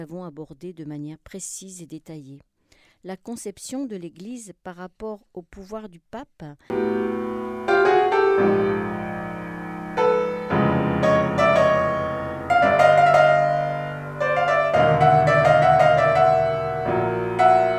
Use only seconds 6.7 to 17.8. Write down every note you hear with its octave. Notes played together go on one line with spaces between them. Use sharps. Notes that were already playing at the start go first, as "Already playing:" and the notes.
Already playing: A2 F#3 B3 G4
F4 G4
F#4 G#4
G4 A4
A#1 G#2 F3
A4 B4
F1 E2 C#3 F3 G#3
C#5 D#5
D5 E5
C#5 D#5
F5
G1 G2 D3 D5 E5
D#5 F5
F5
E5
D#5 F5
C5 D5
F5
D5 E5
E1 D#2 D3 D#5 F5
E5 F#5
D5 E5
D#5 F5
E5 F#5
D#5 F5
D5 E5
E5 F#5
A#1 A#2 F#3
E5 F#5